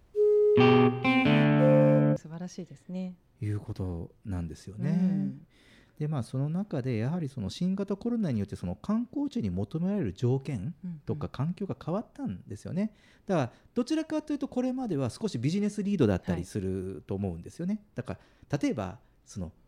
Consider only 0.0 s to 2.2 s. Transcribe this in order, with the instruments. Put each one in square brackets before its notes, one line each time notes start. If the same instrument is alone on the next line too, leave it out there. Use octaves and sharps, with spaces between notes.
[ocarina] G#4
[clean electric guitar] B2 G4
[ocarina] B3 [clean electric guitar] C4
[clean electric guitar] D3 A3
[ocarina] C5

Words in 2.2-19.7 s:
素晴らしいですね。いうことなんですよね。うんでまあその中でやはりその新型コロナによってその観光地に求められる条件とか環境が変わったんですよね。だからどちらかというとこれまでは少しビジネスリードだったりすると思うんですよね。だから例えばその